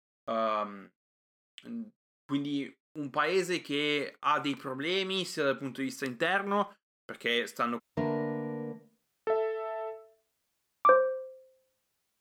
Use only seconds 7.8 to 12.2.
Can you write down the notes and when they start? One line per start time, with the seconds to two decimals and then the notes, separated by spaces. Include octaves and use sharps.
7.97 D3 A3 A#3 D4 A#4 B4
9.27 A4 E5
10.85 C5 D6